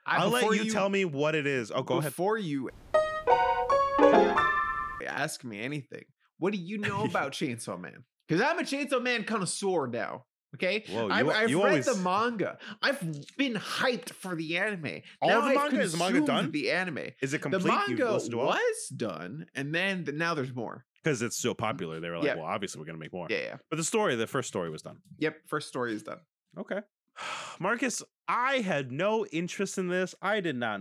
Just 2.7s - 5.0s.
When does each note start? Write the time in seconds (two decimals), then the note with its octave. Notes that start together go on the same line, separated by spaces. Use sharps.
2.94 D#5
3.27 B4 C5 F#5 A#5
3.70 C#5 C#6
3.98 D4 G#4 B4 C#5
4.12 G3 A3 C4 F4 G4 G#4
4.36 C6 D6 E6 A6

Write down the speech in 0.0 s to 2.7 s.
I, I'll let before you, tell me what it is. Oh, go ahead. Before you